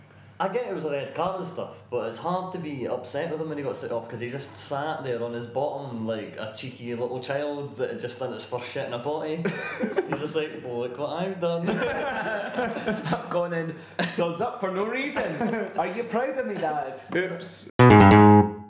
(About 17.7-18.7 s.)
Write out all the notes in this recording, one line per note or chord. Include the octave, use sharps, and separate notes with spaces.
B2
G#2
G2
G#2